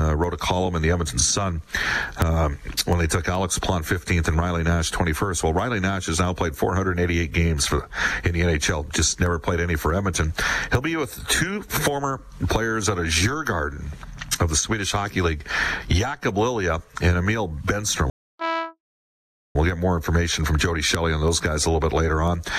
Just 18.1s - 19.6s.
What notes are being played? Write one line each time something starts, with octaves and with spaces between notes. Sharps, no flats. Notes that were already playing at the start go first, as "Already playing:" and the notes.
E4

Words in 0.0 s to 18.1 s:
Uh, wrote a column in the Edmonton Sun um, when they took Alex Plante 15th and Riley Nash 21st. Well, Riley Nash has now played 488 games for in the NHL, just never played any for Edmonton. He'll be with two former players out of Djurgården of the Swedish Hockey League, Jakob Lilja and Emil Bemstrom.